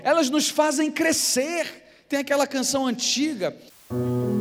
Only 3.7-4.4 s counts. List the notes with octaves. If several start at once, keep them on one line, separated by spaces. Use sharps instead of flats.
B2
G#3